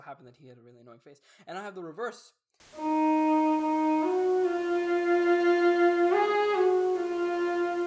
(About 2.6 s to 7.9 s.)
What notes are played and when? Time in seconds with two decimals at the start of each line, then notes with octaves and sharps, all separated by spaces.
2.78 D#4
3.62 D#4
4.03 F#4
4.45 F4
6.12 G#4
6.54 F#4
6.96 F4